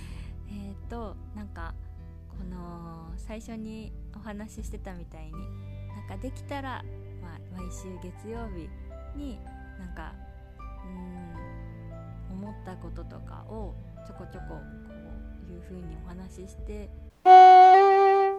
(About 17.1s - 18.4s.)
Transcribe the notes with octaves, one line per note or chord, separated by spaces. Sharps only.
F#4
G4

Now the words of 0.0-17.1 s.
えっ、ー、となんかこの最初にお話ししてたみたいになんかできたら、まあ、毎週月曜日になんかうん思ったこととかをちょこちょここういう風にお話しして